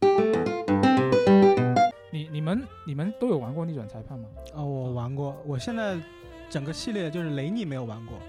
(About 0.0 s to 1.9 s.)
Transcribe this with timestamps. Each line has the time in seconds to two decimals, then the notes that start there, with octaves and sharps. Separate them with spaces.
0.02 G4
0.18 A3
0.33 E2
0.46 F4
0.68 G2
0.83 C4
0.97 C3
1.12 B4
1.27 G3
1.42 G4
1.57 B2
1.76 F5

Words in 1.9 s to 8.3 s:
你你们你们都有玩过逆转裁判吗？哦，我玩过，我现在整个系列就是雷尼没有玩过。